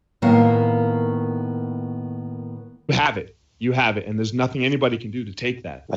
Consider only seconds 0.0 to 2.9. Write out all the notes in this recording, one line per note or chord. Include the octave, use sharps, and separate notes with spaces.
A2 D#3 A#3 B3 F5